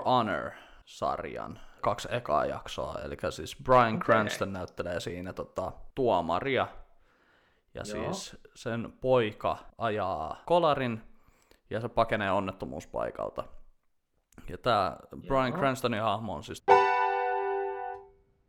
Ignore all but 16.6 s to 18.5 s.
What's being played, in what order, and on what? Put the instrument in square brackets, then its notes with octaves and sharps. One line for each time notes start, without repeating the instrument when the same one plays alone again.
[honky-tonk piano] G4 B4 F#5 A5 B5